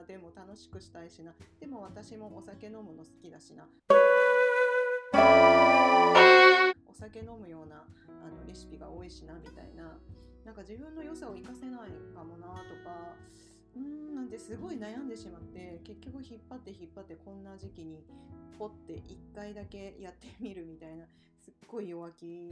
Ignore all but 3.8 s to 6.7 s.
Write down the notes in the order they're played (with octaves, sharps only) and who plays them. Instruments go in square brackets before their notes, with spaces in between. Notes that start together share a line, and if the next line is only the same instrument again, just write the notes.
[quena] B4 [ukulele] C#5
[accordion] F2 D5 B5 [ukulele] C#4 E5 [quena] G5
[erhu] F#4 [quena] C5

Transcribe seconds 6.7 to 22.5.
お酒飲むようなあのレシピが多いしなみたいな。なんか自分の良さを生かせないかもなとか。うーんなんてすごい悩んでしまって結局引っ張って引っ張ってこんな時期に ポッて1回だけやってみるみたいな。すっごい弱気